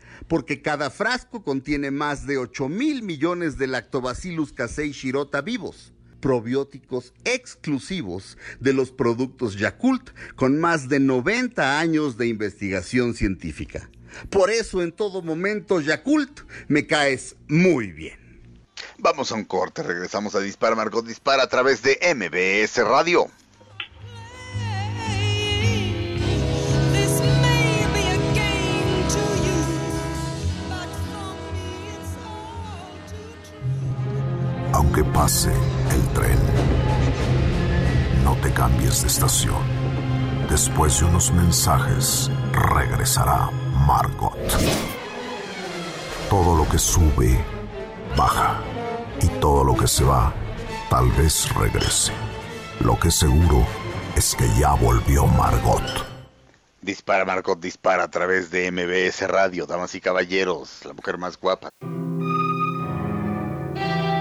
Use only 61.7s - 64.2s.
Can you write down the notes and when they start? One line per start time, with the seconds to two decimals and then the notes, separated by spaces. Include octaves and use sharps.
61.81 C3 E3 F3
62.23 D#6
62.79 E2 G#2 C#3 F3
63.22 F#4 D5
63.76 E3 G4 E5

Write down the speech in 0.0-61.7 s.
porque cada frasco contiene más de 8 mil millones de lactobacillus casei shirota vivos, probióticos exclusivos de los productos Yakult con más de 90 años de investigación científica. Por eso en todo momento Yakult me caes muy bien. Vamos a un corte, regresamos a Dispara Margot Dispara a través de MBS Radio. Pase el tren, no te cambies de estación. Después de unos mensajes, regresará Margot. Todo lo que sube, baja. Y todo lo que se va, tal vez regrese. Lo que seguro es que ya volvió Margot. Dispara Margot Dispara a través de MBS Radio, damas y caballeros, la mujer más guapa